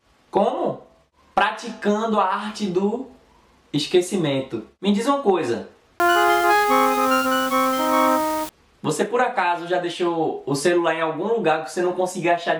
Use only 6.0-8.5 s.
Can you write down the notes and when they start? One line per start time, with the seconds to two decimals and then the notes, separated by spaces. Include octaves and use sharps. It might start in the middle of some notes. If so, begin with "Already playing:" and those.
Already playing: F4
6.08 F#6
6.15 G#4
6.29 C6
6.43 G#4
6.49 G#5
6.70 C4 C#6
6.90 D#6
6.97 C4
7.11 F6
7.24 C4
7.31 F#6
7.51 C4 C#6
7.72 C6
7.79 D#4
7.92 C#6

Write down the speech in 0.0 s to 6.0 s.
Como? Praticando a arte do esquecimento. Me diz uma coisa.